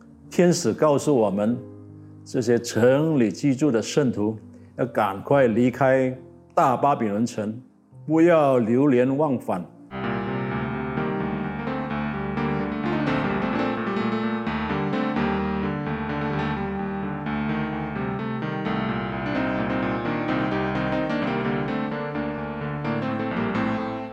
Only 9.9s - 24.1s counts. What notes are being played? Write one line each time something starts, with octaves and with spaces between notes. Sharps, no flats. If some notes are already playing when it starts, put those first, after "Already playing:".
Already playing: C2 G3
A#2
C3
D2
C3
D#3 G3 A#3
D2
D2
A#3
D2 A3 C4
D2 A3
D2 G3
D3 G3 A#3
D3
A3
D2 F4
D#4
D4
A#1 A3 C4
G3 A#3
A#1
A3 C4
A#2 D4
A3 C4
A#2 A3
G3
A#2 A3
A3
A#2
D#2 A3
D3 G3 A#3
D3 A3 C4
D#2 G3 A#3
D#2
D3
D#2 A3
D3
A3
D#2 G3
A3
D#2 G3
D#2
D3
D2 A3
D#3
D2
C3 G3
C3 A3
D#3 G3
C2 A3
A#2
C2
D4
C2 C4 D#4
A#2
C4 D#4
A#2
D#3 A#3 D4
C2 C4 D#4
C2 D#4 G4
D#3 C4 D#4
C4 D#4
D#3
A#3 D4
C2 C4
G3 A#3
D3 G3 A#3
D3 A3 C4
D3 A#3 D4
D2 A#3 D4
D2
D3
A2 A#3 D4
A3 C4
A2
A3 C4
A#1
G3 A#3
A2 A3 C4
A2